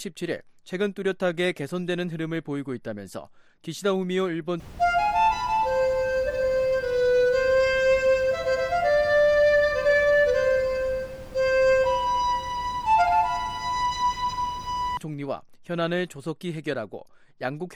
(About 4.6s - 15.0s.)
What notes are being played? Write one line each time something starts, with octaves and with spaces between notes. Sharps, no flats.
F5
G#5
A5
B5
A5
C5
D5
C5
B4
C5
E5
C5
E5
F5
D5
C5
D5
B4
C5
C5
B5
A5
F5
G#5
A5
B5
B5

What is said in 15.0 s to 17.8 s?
총리와 현안을 조속히 해결하고 양국